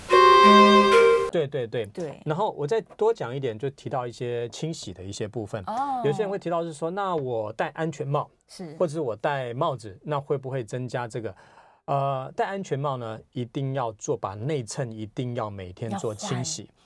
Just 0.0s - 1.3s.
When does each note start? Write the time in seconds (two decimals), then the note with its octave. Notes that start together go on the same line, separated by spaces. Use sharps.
0.10 F#4 G4 C5
0.43 G#3
0.92 A#4